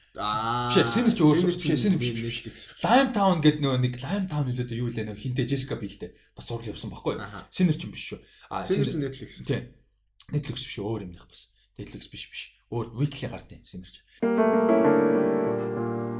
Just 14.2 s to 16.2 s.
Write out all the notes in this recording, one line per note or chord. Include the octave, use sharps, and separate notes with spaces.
G3 A#3
A3
G3 A#3
C#4 E4
D3 A#3 D4
G3
A#2
A#2